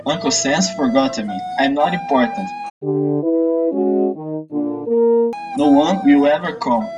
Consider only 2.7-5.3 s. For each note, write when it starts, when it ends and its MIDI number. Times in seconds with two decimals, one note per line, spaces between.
2.82 3.18 50
2.82 3.18 67
3.23 3.69 64
3.23 3.69 71
3.71 4.09 56
3.71 4.09 61
3.71 4.09 66
4.15 4.37 51
4.51 4.82 46
4.51 4.82 50
4.51 4.82 62
4.87 5.29 58
4.87 5.29 70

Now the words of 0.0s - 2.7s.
Uncle Sam's forgotten me. I'm not important.